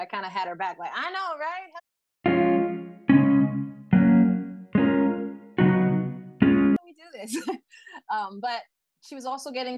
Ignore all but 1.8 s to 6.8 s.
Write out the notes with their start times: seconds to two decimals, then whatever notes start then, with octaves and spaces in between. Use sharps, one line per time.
2.26 F3 G#3 C#4 F4
3.09 C#3 G#3 C#4
3.93 F#3 A#3 C#4
4.75 G#3 C#4 F4 A#4
5.58 C#3 F#3 B3 D#4 F#4
6.42 G#3 C#4 F4 G#4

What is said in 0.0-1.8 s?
kind of had her back, like, I know, right? How